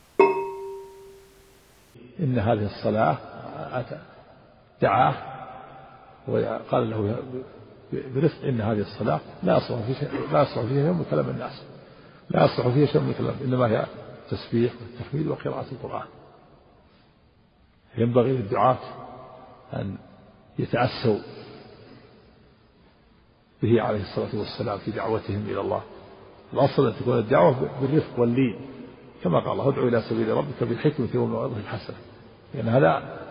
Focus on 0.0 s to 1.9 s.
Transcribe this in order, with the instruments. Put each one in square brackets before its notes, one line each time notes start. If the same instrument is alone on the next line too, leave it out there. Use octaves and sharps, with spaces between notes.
[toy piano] G4 A#5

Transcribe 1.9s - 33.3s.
إن هذه الصلاة دعاه. وقال له برفق إن هذه الصلاة لا يصلح في شيء لا يصلح فيها شيء من كلام الناس. لا يصلح فيها شيء من كلام إنما هي تسبيح والتحميد وقراءة القرآن. ينبغي للدعاة أن يتأسوا به عليه الصلاة والسلام في دعوتهم إلى الله. الأصل أن تكون الدعوة بالرفق واللين كما قال الله ادعو إلى سبيل ربك بالحكمة والموعظة الحسنة. لأن هذا